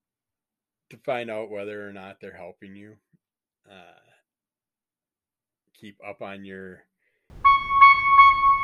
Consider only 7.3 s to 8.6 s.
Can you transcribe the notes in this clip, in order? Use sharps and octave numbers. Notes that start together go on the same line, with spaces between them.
C#6
C#6
C#6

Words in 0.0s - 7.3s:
to find out whether or not they're helping you. Uh, keep up on your,